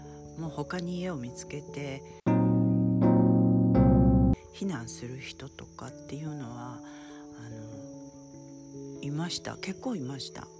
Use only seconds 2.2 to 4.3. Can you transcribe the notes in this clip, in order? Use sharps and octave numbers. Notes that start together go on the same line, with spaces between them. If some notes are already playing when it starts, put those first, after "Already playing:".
A#2 F#3 C4 D#4
A#2 F#3 C4 D#4
C2 A#2 F#3 C4